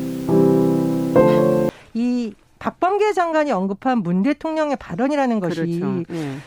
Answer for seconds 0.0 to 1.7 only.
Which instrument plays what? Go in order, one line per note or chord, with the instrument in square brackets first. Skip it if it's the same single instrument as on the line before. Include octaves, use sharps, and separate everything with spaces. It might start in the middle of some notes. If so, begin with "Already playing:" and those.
Already playing: [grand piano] C3 E3 G3 C4
C3 E3 G3 C4
[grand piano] D3 F3 A3 [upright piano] C5
[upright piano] C#5